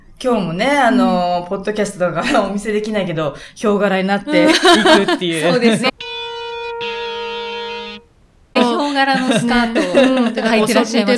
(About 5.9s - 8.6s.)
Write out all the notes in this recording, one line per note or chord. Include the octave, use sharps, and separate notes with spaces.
A#4 B4
G#3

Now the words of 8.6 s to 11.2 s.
ヒョウ柄のスカートうん、をで履いてらっしゃいますね。